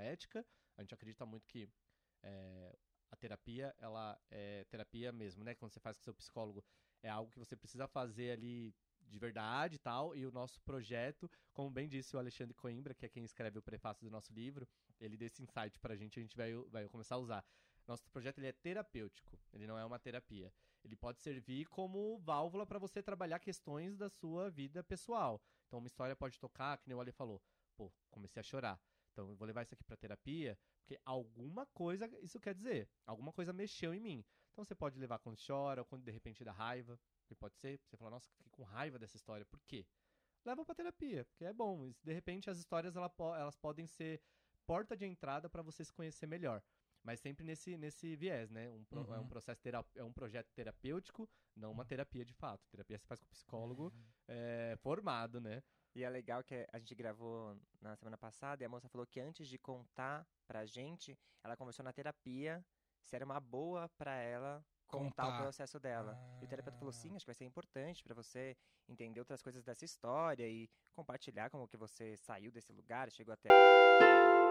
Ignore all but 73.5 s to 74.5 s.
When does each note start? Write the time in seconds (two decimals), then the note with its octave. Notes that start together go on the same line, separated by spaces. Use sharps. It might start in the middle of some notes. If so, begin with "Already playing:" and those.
Already playing: E4 G4 B4 F5
74.00 F4 A4